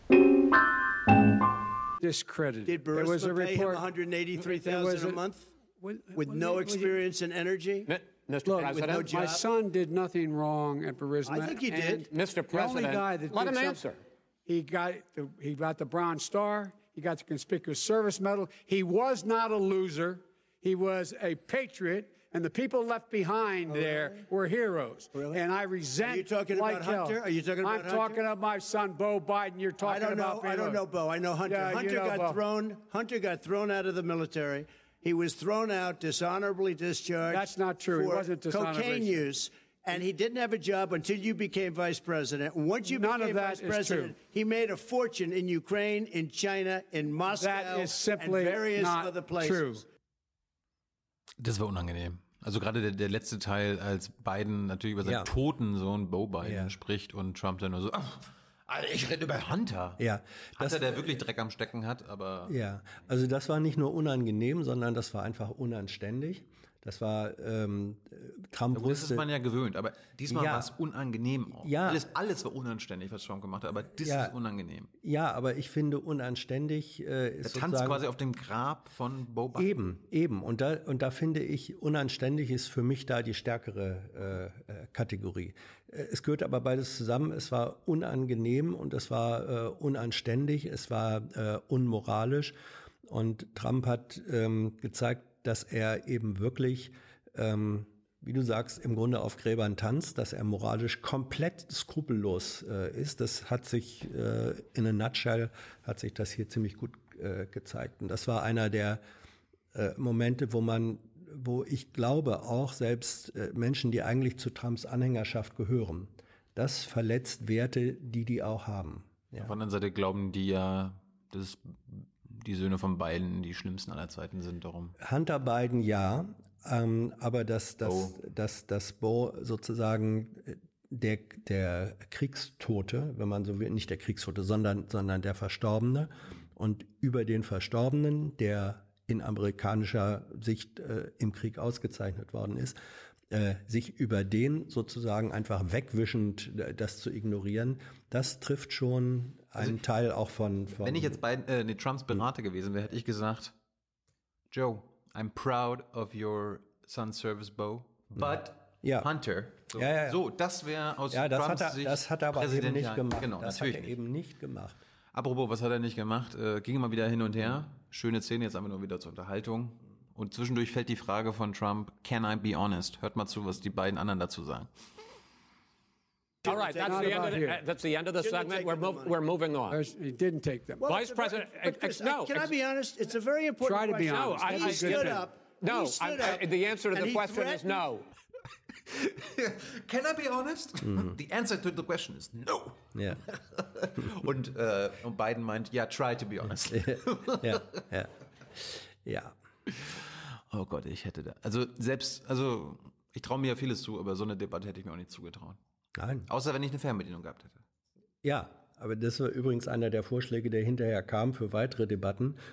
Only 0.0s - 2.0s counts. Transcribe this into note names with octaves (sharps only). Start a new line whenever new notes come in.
C4 C#4 F#4 G4 D#7
C6 D6 E6 F#6 G6 A6
A1 G#3 G5 E7
C6 D6